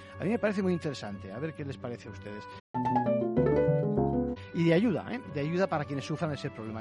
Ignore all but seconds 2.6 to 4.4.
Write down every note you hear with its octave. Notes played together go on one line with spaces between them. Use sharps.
B2 A5
A5
B2
G#5
A3 D5
F4
D2 B4
A4
D4 B4
D3
G#3
C#2
B3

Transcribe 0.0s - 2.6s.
a mí me parece muy interesante. A ver qué les parece a ustedes.